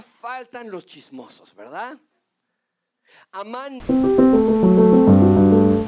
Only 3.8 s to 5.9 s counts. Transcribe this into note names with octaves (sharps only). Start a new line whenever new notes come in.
C4
G4
C4
A3
A3
F#3
A3
C4
G2
F#4
G2
A3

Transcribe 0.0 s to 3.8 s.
faltan los chismosos, ¿verdad? Amán